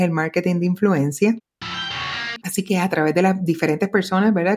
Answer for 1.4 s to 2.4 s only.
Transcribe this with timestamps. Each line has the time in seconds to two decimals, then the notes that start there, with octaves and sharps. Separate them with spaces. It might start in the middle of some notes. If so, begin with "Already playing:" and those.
1.62 F3 E4
1.74 G5
1.91 E2 C#3
2.13 A#3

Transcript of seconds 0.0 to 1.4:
el marketing de influencia.